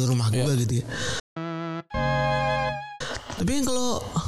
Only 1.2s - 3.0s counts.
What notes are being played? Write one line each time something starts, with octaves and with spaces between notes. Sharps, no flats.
E3
A#1 C#3 C5 D#5 G#5